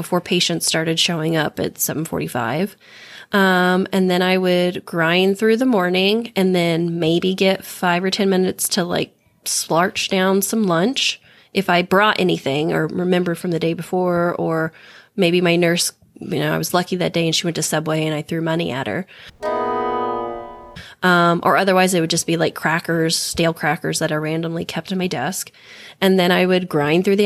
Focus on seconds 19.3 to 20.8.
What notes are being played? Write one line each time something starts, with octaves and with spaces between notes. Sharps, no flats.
A#2 B3 D#4 E4 G#4